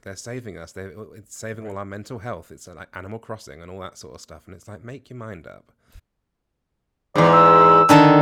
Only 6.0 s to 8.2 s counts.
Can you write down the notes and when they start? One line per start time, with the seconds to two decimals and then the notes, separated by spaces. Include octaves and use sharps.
7.16 E2 G#2 D5
7.33 E6
7.89 D3 D#3 A4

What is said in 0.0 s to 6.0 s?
They're saving us. They're it's saving all our mental health. It's like Animal Crossing and all that sort of stuff. And it's like, make your mind up.